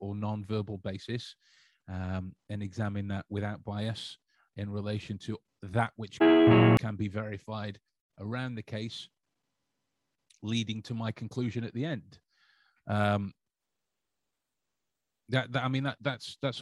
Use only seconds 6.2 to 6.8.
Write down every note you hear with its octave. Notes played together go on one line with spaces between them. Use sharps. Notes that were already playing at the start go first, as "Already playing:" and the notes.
Already playing: E4 G#4
A#2 F#3